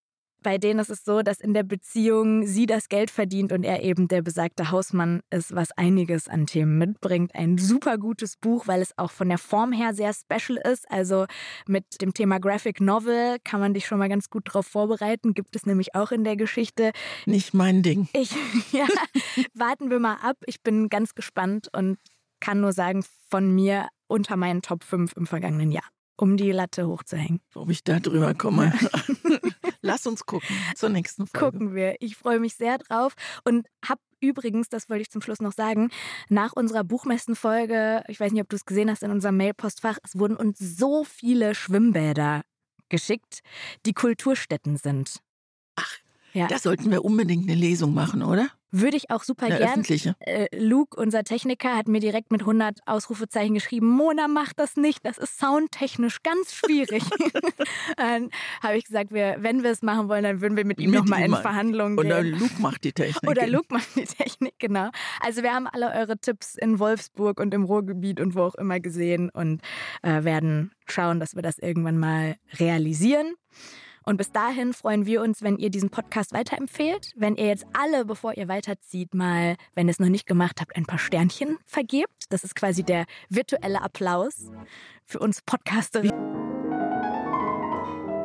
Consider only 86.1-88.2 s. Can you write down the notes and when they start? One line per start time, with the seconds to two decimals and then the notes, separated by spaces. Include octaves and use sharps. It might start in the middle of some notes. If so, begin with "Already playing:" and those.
Already playing: D#3 C4 F5
86.18 G#3
86.34 D#2
86.50 C4
86.64 D#3
86.72 F#5
86.80 G#3 F5
86.92 D#2 F#5
87.03 G#5
87.11 C4 A5
87.25 D#3 C#6
87.33 C6
87.40 G#3 B5
87.47 C6
87.57 D#2
87.62 A#5
87.72 F#2 B5
87.87 D#3
88.03 G3 E5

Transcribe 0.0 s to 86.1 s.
bei denen ist es so, dass in der Beziehung sie das Geld verdient und er eben der besagte Hausmann ist, was einiges an Themen mitbringt. Ein super gutes Buch, weil es auch von der Form her sehr special ist. Also mit dem Thema Graphic Novel kann man dich schon mal ganz gut darauf vorbereiten. Gibt es nämlich auch in der Geschichte. Nicht mein Ding. Ich, ja, warten wir mal ab. Ich bin ganz gespannt und kann nur sagen, von mir unter meinen Top 5 im vergangenen Jahr um die Latte hochzuhängen. Ob ich da drüber komme. Lass uns gucken zur nächsten Folge. Gucken wir. Ich freue mich sehr drauf und habe übrigens, das wollte ich zum Schluss noch sagen, nach unserer Buchmessenfolge, ich weiß nicht, ob du es gesehen hast in unserem Mailpostfach, es wurden uns so viele Schwimmbäder geschickt, die Kulturstätten sind. Ach, ja. da sollten wir unbedingt eine Lesung machen, oder? Würde ich auch super gern. Öffentliche. Äh, Luke, unser Techniker, hat mir direkt mit 100 Ausrufezeichen geschrieben, Mona, mach das nicht, das ist soundtechnisch ganz schwierig. dann habe ich gesagt, wir, wenn wir es machen wollen, dann würden wir mit ihm nochmal in Verhandlungen gehen. Oder Luke macht die Technik. Oder Luke macht die Technik, genau. Also wir haben alle eure Tipps in Wolfsburg und im Ruhrgebiet und wo auch immer gesehen und äh, werden schauen, dass wir das irgendwann mal realisieren. Und bis dahin freuen wir uns, wenn ihr diesen Podcast weiterempfehlt. Wenn ihr jetzt alle, bevor ihr weiterzieht, mal, wenn ihr es noch nicht gemacht habt, ein paar Sternchen vergebt. Das ist quasi der virtuelle Applaus für uns Podcasterinnen.